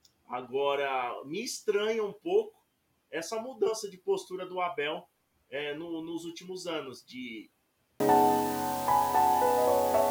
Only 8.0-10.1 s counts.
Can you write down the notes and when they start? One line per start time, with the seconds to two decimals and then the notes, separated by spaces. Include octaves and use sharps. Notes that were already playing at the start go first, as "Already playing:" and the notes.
Already playing: C#3 G#3 B3 D#4
8.09 F#5 A5
8.88 G#5 B5
9.14 F#5 A5
9.41 B4
9.58 D#5
9.67 C#5
9.94 C#5 E5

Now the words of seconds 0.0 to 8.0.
Agora, me estranha um pouco essa mudança de postura do Abel é, no, nos últimos anos. De